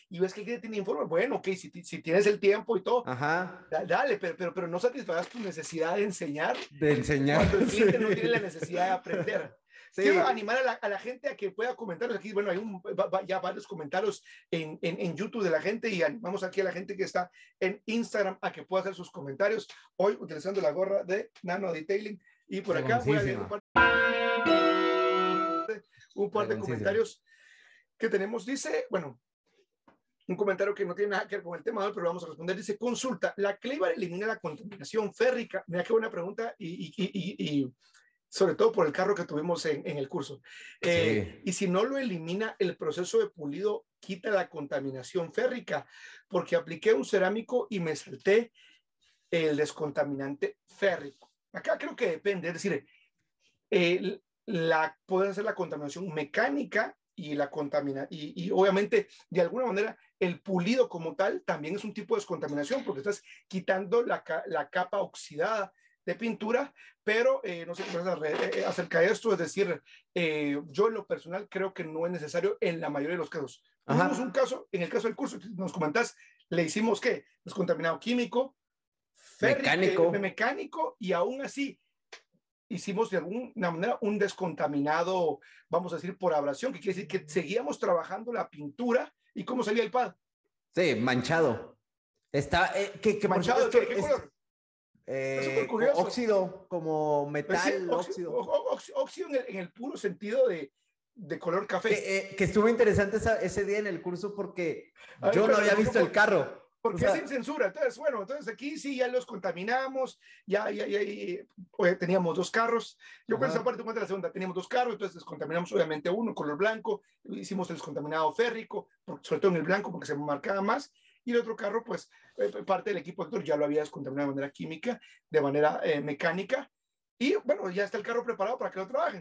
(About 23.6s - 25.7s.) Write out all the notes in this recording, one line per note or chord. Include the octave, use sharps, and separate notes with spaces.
A#3 C5 B5 F6 G6
F#3 E4 F#4 B4 E5 E6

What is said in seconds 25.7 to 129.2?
de, un par de comentarios que tenemos. Dice, bueno, un comentario que no tiene nada que ver con el tema, pero vamos a responder. Dice, consulta, ¿la Cleaver elimina la contaminación férrica? Mira qué buena pregunta y, y, y, y sobre todo por el carro que tuvimos en, en el curso. Eh, sí. Y si no lo elimina, el proceso de pulido quita la contaminación férrica, porque apliqué un cerámico y me salté el descontaminante férrico. Acá creo que depende, es decir, el, la, puede ser la contaminación mecánica y la contamina y, y, obviamente de alguna manera el pulido como tal también es un tipo de descontaminación porque estás quitando la, la capa oxidada de pintura, pero eh, no sé qué pasa eh, acerca de esto, es decir, yo en lo personal creo que no es necesario en la mayoría de los casos. Tuvimos un caso, en el caso del curso, nos comentás, le hicimos qué? Descontaminado químico, mecánico. mecánico, y aún así hicimos de alguna manera un descontaminado, vamos a decir, por abrasión, que quiere decir que seguíamos trabajando la pintura y cómo salía el pad. Sí, manchado. Está, eh, que, manchado, ¿qué, qué color? Eh, óxido, como metal, pues óxido. Óxido, en, el, puro sentido de, de color café. Que, eh, estuvo interesante ese día en el curso porque yo no había visto el carro. Porque es sin censura. Entonces, bueno, entonces aquí sí ya los contaminamos, ya, ya, ya, pues, teníamos dos carros. Yo con esa parte cuenta la segunda, teníamos dos carros, entonces descontaminamos obviamente uno, color blanco, hicimos el descontaminado férrico, sobre todo en el blanco porque se marcaba más, y el otro carro, pues eh, parte del equipo Héctor ya lo había descontaminado de manera química, de manera eh, mecánica, y bueno, ya está el carro preparado para que lo trabajen.